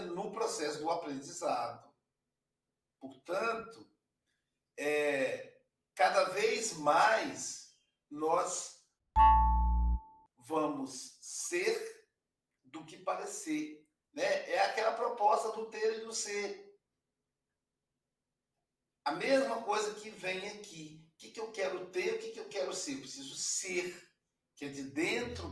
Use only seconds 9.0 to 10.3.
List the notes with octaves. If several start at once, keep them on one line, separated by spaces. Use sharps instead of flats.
A#1 A5 C#6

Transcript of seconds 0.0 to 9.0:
no processo do aprendizado. Portanto, é, cada vez mais nós